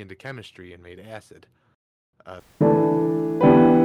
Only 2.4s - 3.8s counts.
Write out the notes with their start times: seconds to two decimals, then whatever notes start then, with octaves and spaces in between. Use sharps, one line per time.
2.60 E3 A3 D4
3.40 E3 B3 D4 G4 B4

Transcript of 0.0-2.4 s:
into chemistry and made acid. Uh,